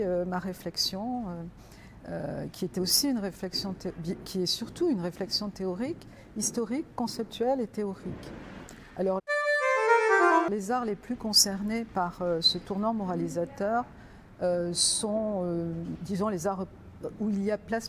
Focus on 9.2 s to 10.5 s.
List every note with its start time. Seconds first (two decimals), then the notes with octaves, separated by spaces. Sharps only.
9.29 D5
9.45 D5
9.61 C5
9.77 A4
9.88 A#4
9.98 A4
10.09 G4
10.20 F4
10.30 E4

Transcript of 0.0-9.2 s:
euh, ma réflexion, qui était aussi une réflexion, qui est surtout une réflexion théorique, historique, conceptuelle et théorique. Alors